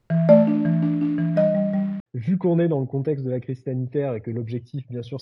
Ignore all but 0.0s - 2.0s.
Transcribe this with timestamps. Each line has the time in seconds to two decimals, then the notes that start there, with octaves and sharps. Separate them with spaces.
0.10 E3
0.29 A3 D5
0.47 D4
0.65 E3
0.82 D4
1.01 D4
1.18 E3
1.36 G3 D#5
1.55 G3
1.73 G3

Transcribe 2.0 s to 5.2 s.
Vu qu'on est dans le contexte de la crise sanitaire et que l'objectif, bien sûr,